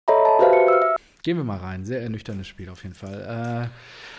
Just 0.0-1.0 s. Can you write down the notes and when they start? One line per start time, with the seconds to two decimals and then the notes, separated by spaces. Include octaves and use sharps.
0.08 A4 C#5 D#5 E5 A#5 B5
0.25 E5 A5
0.39 F#4 G4 B4 C5 E5 F5
0.53 C#7
0.68 E6 F6
0.82 E5